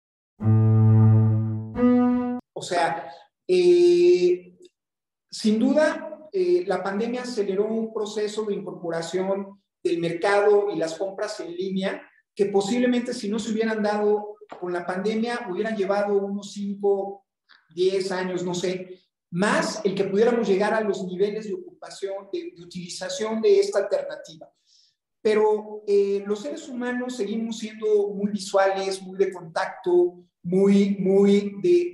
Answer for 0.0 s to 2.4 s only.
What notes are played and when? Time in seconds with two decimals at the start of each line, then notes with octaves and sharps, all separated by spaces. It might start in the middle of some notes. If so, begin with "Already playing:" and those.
0.40 A2
1.75 B3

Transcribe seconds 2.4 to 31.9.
O sea, eh, sin duda, eh, la pandemia aceleró un proceso de incorporación del mercado y las compras en línea que posiblemente si no se hubieran dado con la pandemia, hubieran llevado unos 5, 10 años, no sé, más el que pudiéramos llegar a los niveles de ocupación, de, utilización de esta alternativa. Pero eh, los seres humanos seguimos siendo muy visuales, muy de contacto, muy, muy de,